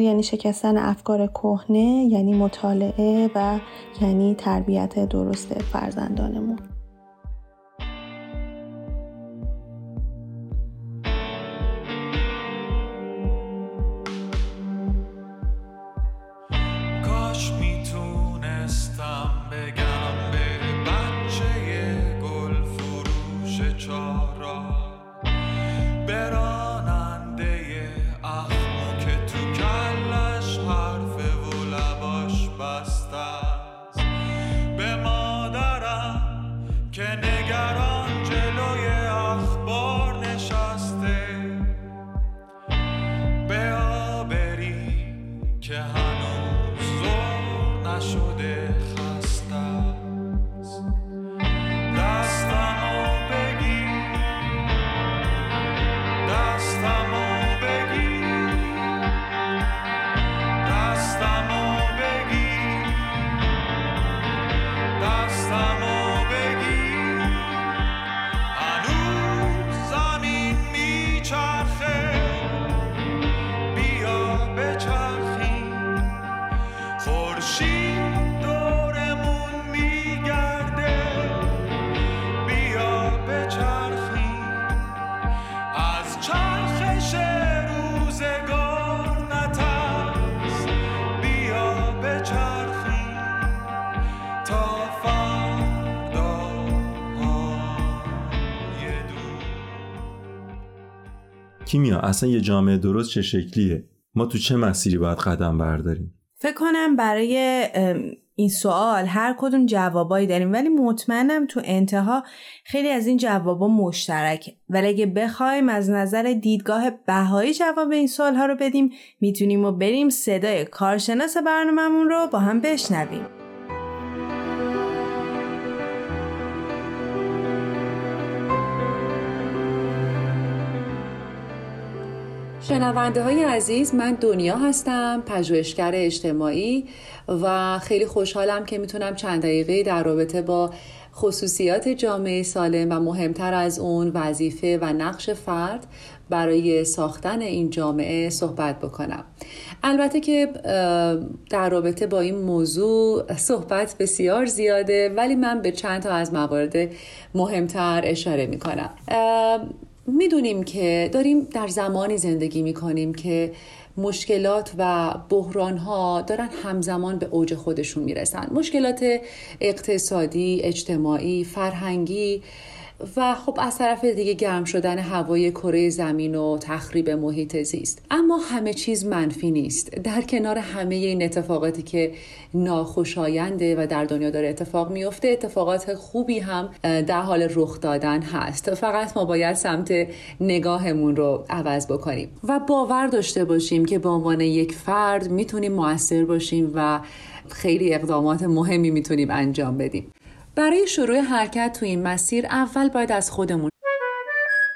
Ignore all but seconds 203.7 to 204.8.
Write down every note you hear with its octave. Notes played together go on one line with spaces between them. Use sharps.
C#5
B4
D5
G#6